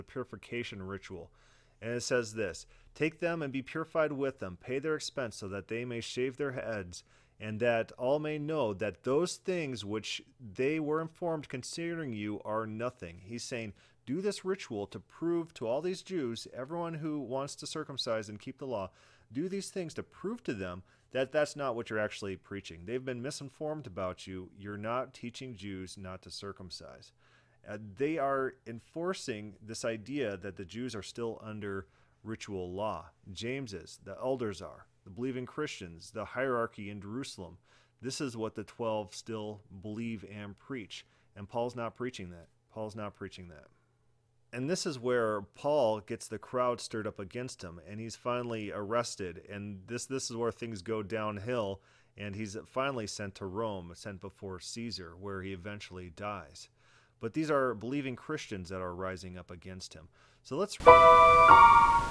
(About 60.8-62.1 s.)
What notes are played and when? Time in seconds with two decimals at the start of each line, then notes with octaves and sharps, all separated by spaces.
60.86 B4 E5 B5 D6
61.48 A#5 C#6 F6